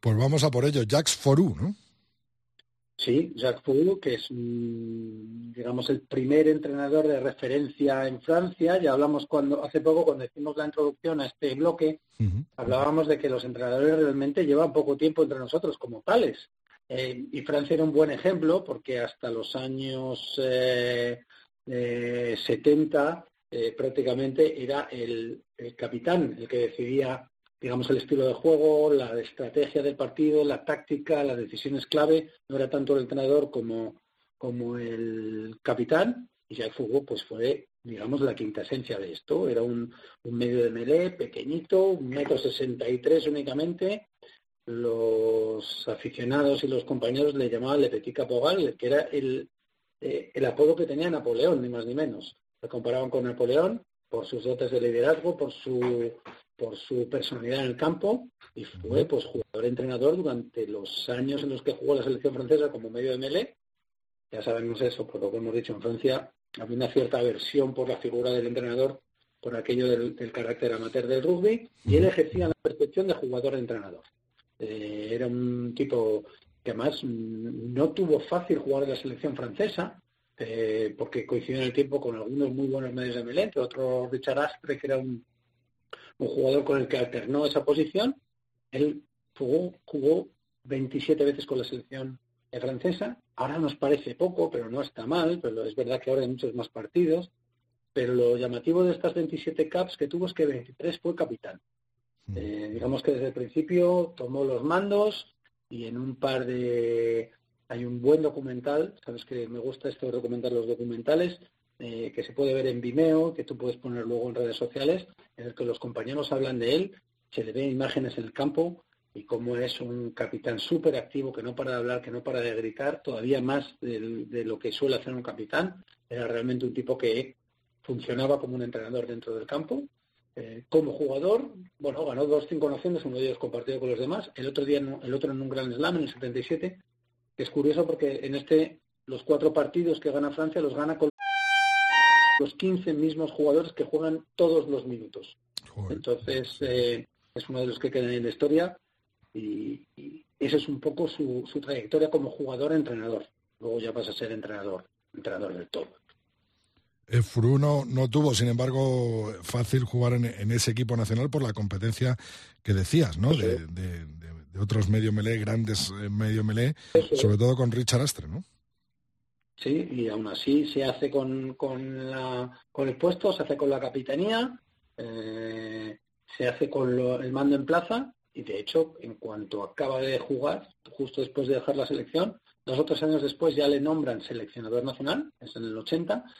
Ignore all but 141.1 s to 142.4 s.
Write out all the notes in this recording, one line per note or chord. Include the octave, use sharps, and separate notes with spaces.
G5
A#5